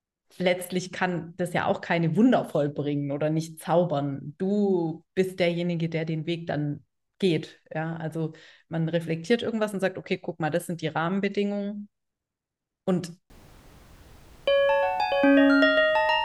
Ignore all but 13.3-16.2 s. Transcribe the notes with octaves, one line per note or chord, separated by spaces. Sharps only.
C#5
A5
F#5
G#5
C#5
C#4
D#5
F6
D#5
D#5
A5
A#5